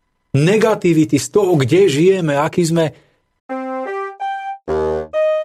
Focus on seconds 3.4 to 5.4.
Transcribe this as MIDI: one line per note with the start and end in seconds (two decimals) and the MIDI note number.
3.49 3.83 60
3.86 4.10 67
4.20 4.50 79
4.68 5.00 39
5.14 5.42 75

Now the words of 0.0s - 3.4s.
negativity z toho, kde žijeme, aký sme